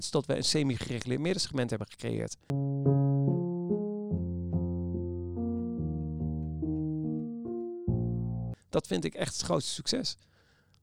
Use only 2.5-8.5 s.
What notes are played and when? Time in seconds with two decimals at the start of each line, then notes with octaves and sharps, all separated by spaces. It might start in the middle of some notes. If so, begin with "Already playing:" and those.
Already playing: C#3
2.86 C#3
3.27 F3
3.69 G#3
4.11 F2
4.53 F2
4.94 F3
5.36 A#3
5.78 D#2
6.20 D#2
6.62 D#3
7.04 A#3
7.45 F4
7.87 A#1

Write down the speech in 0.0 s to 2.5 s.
Is dat we een semi-gereguleerd middensegment hebben gecreëerd.